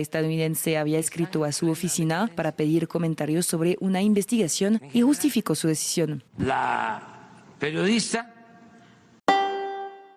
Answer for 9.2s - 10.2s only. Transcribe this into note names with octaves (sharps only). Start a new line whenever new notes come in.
G4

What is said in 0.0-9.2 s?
estadounidense había escrito a su oficina para pedir comentarios sobre una investigación y justificó su decisión. La periodista,